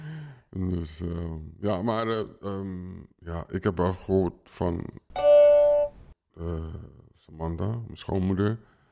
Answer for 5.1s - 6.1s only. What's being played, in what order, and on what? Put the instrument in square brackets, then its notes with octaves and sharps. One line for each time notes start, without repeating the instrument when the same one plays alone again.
[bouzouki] D4 F#5